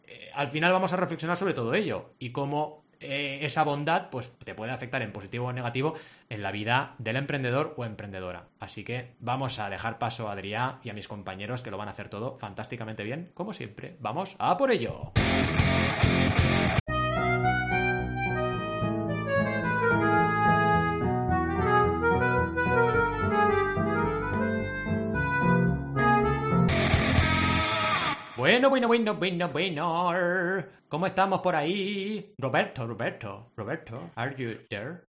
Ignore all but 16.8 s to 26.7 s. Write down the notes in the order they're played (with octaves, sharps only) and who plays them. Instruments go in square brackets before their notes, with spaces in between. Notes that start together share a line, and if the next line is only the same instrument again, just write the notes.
[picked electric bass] B1 [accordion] D#5
[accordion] E5
[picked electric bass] B2 F#3 [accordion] F5
[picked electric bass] B1 [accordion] F#5
[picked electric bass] B2 F#3 [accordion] G5
[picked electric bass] B1
[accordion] G5
[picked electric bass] B2 F#3
[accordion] D#5
[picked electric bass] A1
A2 E3 G#3
[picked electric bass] A1 [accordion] D5
[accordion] C#5
[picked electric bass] A2 E3 G#3
[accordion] C5
[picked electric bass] A1 [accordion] B4
[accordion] A#4
[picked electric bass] A2 E3 G#3
[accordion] G#4
[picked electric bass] A1
A2 E3 G#3
E2
B2 F#3
[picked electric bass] E2 [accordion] F#4
[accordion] G4
[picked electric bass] B2 F#3 [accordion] A4
[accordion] G#4
[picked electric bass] E2
[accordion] A#4
[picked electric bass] B2 F#3
[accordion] B4
[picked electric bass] E2
[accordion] B4
[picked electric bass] B2 F#3
[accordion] A#4
A4
[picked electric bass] G1 [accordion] A#4
[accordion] A4
[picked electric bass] G2 E3 A3
[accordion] G#4
[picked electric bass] G1 [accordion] G4
[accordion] G4
[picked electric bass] G2 E3 A3
[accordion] G#4
A#4
[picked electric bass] G1 [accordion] A4
[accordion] B4
[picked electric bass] G2 E3 A3
[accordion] C5
[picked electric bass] G1
G2 E3 A3
[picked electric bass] C#2 [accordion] B4
[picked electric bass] C3 F3 A#3
C#2
[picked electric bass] C3 F3 A#3 [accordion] G#4
[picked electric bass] C#2 [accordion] A4
[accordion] A4
[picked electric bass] C3 F3 A#3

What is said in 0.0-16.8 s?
Eh, al final vamos a reflexionar sobre todo ello y cómo eh, esa bondad pues, te puede afectar en positivo o en negativo en la vida del emprendedor o emprendedora. Así que vamos a dejar paso a Adrián y a mis compañeros que lo van a hacer todo fantásticamente bien, como siempre. Vamos a por ello.